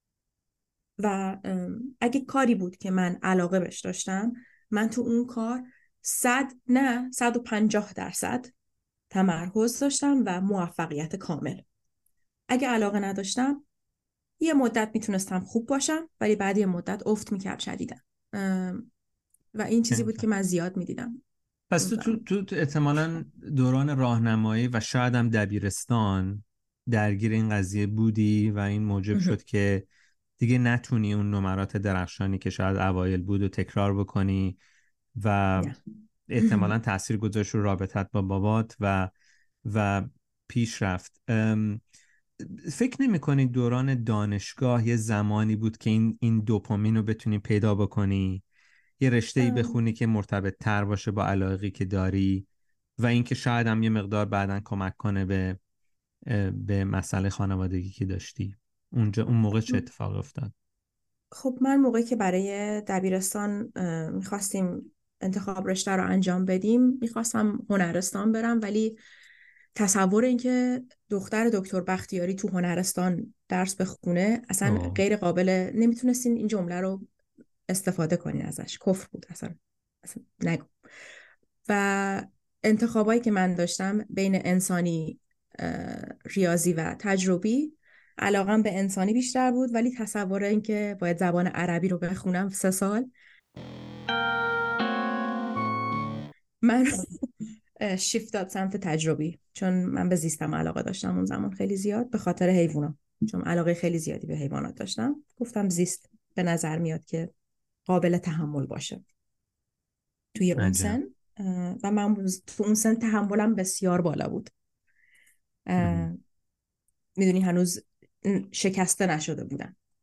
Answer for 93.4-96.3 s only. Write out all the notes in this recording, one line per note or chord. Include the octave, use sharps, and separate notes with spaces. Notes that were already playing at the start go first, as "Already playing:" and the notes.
E1
A#3 A#4 G5
A3 B3 C4 F#4 C#5
A2 C#6
D2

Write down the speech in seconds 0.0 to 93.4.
و اگه کاری بود که من علاقه بهش داشتم من تو اون کار صد نه صد و پنجاه درصد تمرکز داشتم و موفقیت کامل. اگه علاقه نداشتم یه مدت می‌تونستم خوب باشم ولی بعد یه مدت افت می‌کرد شدیدن و این چیزی بود که من زیاد می‌دیدم. پس تو, تو, تو, تو احتمالا دوران راهنمایی و شاید هم دبیرستان درگیر این قضیه بودی و این موجب شد که دیگه نتونی اون نمرات درخشانی که شاید اوایل بود و تکرار بکنی و احتمالا تاثیر گذاشت رو رابطت با بابات و و پیش رفت. فکر نمی کنی دوران دانشگاه یه زمانی بود که این, این دوپامین رو بتونی پیدا بکنی؟ یه رشته ای بخونی که مرتبط تر باشه با علاقی که داری و اینکه شاید هم یه مقدار بعدا کمک کنه به به مسئله خانوادگی که داشتی. اونجا اون موقع چه اتفاق افتاد؟ خب من موقعی که برای دبیرستان می‌خواستیم انتخاب رشته رو انجام بدیم می‌خواستم هنرستان برم ولی تصور اینکه دختر دکتر بختیاری تو هنرستان درس بخونه اصلا غیر قابل نمی‌تونستین این جمله رو استفاده کنین ازش. کفر بود اصلا, اصلا نگو. و انتخابایی که من داشتم بین انسانی ریاضی و تجربی علاقم به انسانی بیشتر بود ولی تصور اینکه باید زبان عربی رو بخونم سه سال